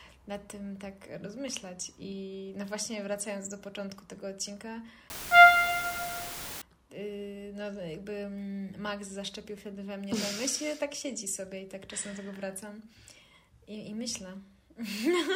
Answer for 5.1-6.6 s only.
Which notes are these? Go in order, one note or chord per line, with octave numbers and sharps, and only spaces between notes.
F5